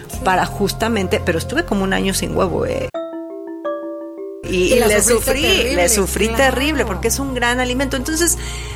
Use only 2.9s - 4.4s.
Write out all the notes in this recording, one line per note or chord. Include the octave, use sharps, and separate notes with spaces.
E4 E5 E6
E4
G4
E4
E4 D5 D6
E4
E4
G4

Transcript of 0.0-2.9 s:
para justamente, pero estuve como un año sin huevo, ¿eh?